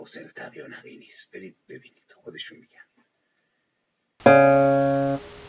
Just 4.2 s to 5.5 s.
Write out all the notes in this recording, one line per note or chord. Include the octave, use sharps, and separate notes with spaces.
C#3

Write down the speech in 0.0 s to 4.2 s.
حسین تقیه نقی نیست. برید ببینید. خودشون میگن.